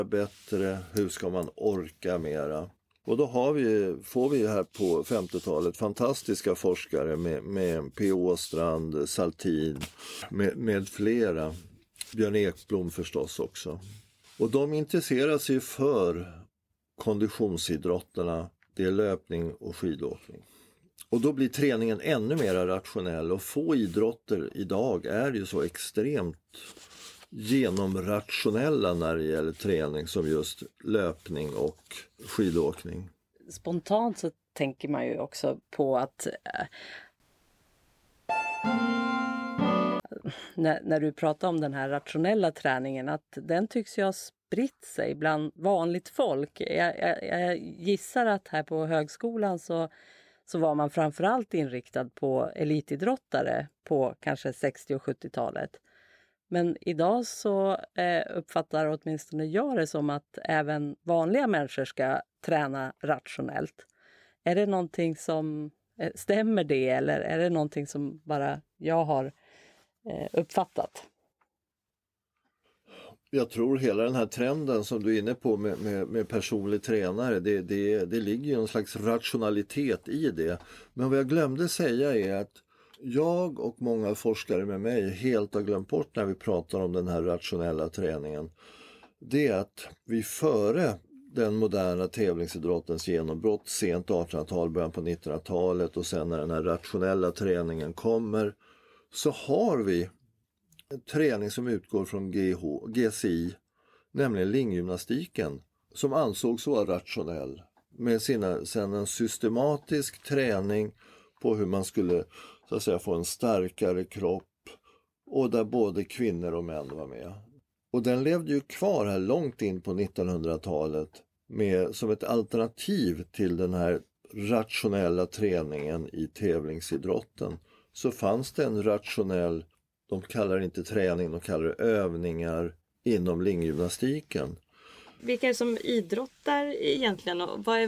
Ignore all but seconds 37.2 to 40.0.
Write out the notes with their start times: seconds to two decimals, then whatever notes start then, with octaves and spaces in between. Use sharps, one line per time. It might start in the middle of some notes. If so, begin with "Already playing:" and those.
38.29 F5 A5
38.64 A3 A#3 C4 F5
39.58 F#3 A3 B3 C#4 D4